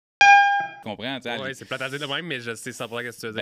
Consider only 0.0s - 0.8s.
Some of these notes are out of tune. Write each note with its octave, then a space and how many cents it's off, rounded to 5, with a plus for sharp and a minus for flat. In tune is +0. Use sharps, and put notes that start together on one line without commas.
G5 +45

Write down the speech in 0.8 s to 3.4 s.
comprends? Ouais, c'est plate à dire de même, mais je sais sans ce que tu veux dire.